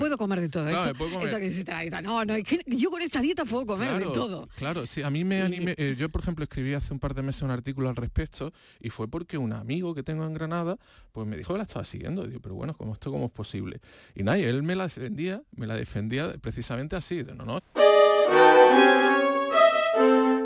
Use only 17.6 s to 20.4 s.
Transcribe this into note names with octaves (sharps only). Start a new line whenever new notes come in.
G#4 D5 D#5
D#3 D#4 F#4 B4 G5 A5
C4 C#4 G4 G#5
C#5
D#5 E5
C4 A4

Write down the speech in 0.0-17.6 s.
puedo comer de todo Claro, esto. me puedo comer- Esto que dice la dieta, no, no, es que yo con esta dieta puedo comer Claro, de todo. Claro, sí, a mí me animé, eh, yo por ejemplo escribí hace un par de meses un artículo al respecto y fue porque un amigo que tengo en Granada pues me dijo que la estaba siguiendo, y digo, pero bueno, ¿cómo esto cómo es posible? Y nada, y él me la defendía, me la defendía precisamente así, de, no, no,